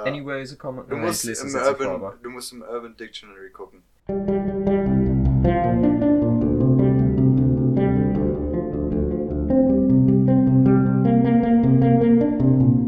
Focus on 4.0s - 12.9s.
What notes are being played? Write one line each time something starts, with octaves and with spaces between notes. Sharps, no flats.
G3
G3
G3
G3
C2
C2
C2
F3
A#2
D4
D4
A#2
D2
C3
G3
D2
C3
D2
C3
G3
D2
D2
D2
F3
D2
D2
F3
D2
C4
G3
C3
G3
C4
C3
G3
C3
A#3
A#3
A#3
C3
A#3
A#3
D4
C3
A#2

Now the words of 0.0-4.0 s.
Anyways, common, du, musst im Urban, vor, du musst im Urban Dictionary gucken.